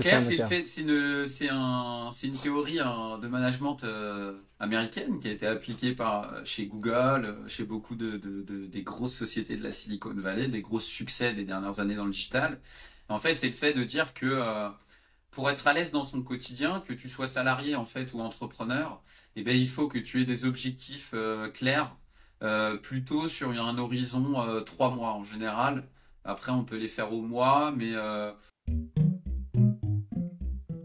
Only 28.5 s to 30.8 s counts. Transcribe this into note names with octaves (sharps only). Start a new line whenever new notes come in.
D#2
D#3 F#3
C2
B2 G#3
G#2
A#3
F3
C2
E3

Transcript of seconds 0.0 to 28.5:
c'est un OKR C'est une, un, théorie hein, de management euh, américaine qui a été appliquée par euh, chez Google, chez beaucoup de, de, de, des grosses sociétés de la Silicon Valley, des gros succès des dernières années dans le digital. En fait, c'est le fait de dire que pour être à l'aise dans son quotidien, que tu sois salarié en fait ou entrepreneur, eh ben il faut que tu aies des objectifs clairs plutôt sur un horizon trois mois en général. Après, on peut les faire au mois, mais euh,